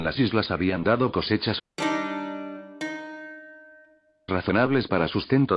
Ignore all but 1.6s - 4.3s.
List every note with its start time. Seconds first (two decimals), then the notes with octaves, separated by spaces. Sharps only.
1.78 G3 D4 D#4
2.81 D#4